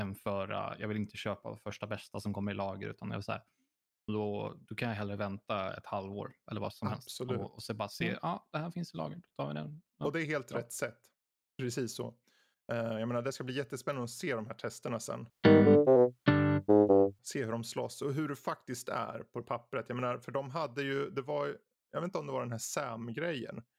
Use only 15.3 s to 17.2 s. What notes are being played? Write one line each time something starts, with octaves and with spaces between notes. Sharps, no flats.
G#2 D#3 G3 B3
D3
C3
B2
G2 D3 G3 D4
G#2
G2